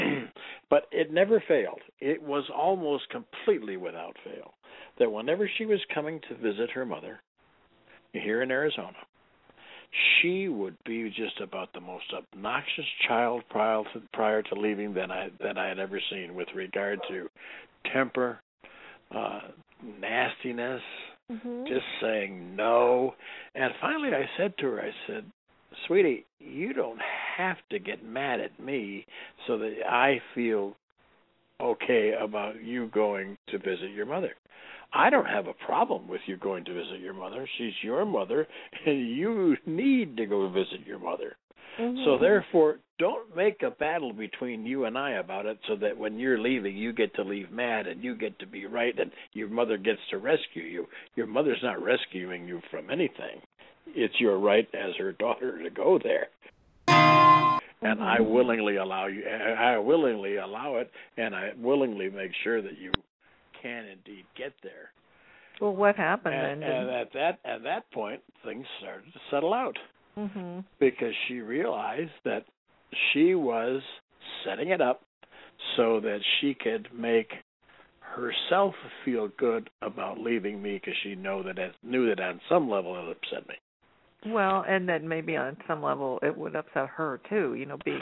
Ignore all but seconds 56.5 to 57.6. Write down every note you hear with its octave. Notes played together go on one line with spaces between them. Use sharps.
B2 D#3 F4 C6